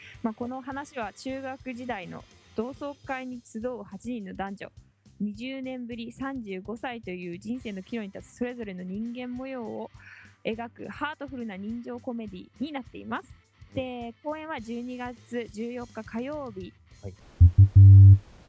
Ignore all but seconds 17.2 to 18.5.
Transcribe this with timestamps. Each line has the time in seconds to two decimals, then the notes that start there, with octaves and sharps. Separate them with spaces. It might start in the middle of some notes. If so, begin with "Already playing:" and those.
17.41 F2
17.58 G2
17.76 G2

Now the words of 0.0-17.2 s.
まあ、この話は中学時代の 同窓会に集う8人の男女。20年ぶり35歳という人生の岐路に立つそれぞれの人間模様を 描くハートフルな人情コメディになっています。で公演は12月14日火曜日、はい。